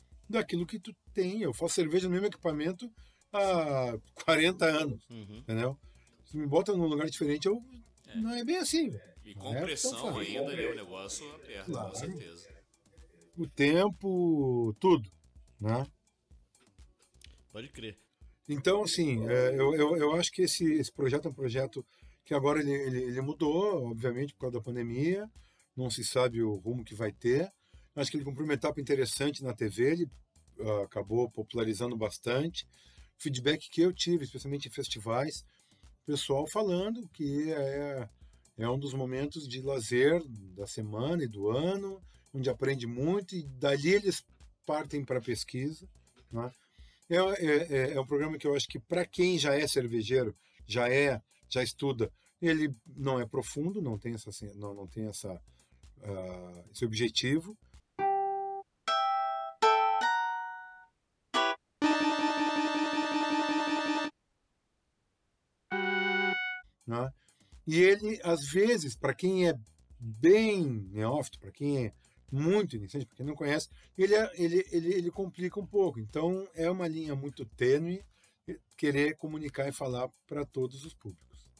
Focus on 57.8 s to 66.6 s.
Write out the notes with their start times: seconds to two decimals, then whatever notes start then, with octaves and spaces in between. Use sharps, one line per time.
57.99 G4
58.88 E5 G5
59.62 A4 E5 G5
60.01 F#5 A#5
61.34 E4 G4 B4 C#5
61.82 D4 D#4 A5
65.72 G3 F#4 F#5